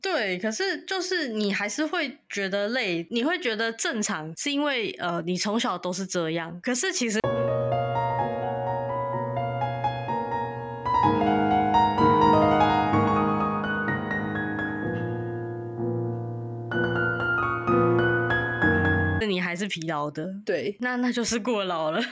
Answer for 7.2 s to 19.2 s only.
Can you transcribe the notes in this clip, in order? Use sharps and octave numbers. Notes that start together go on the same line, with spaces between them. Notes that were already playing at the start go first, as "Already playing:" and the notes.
B2 A#3 C#5
D#5
F5
A#5
A#5
B2 A#3 G#5
F#5
A#5
B5
B2 A#3 A#5
F5
G#5
G#5
B2 A#3 A#5
A#5
B5
A#5
G#2 D#3 A#3 G#5
F5
F#5
F#5
A#5
G#2 D#3 A#3 B5
A#5
D#5
F5
F#5
G#5
A#5
G#2 D#3 A#3 C#6
C#6
D#6
D#6
F#6
G#2 D#3 A#3 A#6
A#6
G#6
G#6
A#2 F3 B3
A#2 F3 B3
A#2 F3 B3 F#6
F#6
F6
F6
D#6
C#6
A#2 F3 B3 D#6
F#6
G#6
F#2 D#3 A#3 G#6
G#6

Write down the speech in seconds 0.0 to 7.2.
对，可是就是你还是会觉得累，你会觉得正常是因为呃你从小都是这样，可是其实。